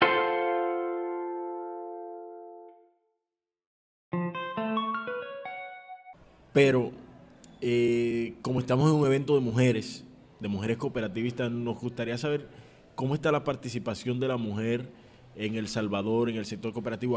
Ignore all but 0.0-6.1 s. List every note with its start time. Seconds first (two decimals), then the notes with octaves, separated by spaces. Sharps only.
0.02 F4 A4 C5 F#5 C6
4.13 F3
4.35 C5
4.57 A3
4.77 C#6
4.95 F6
5.07 B4
5.22 C#5
5.45 F#5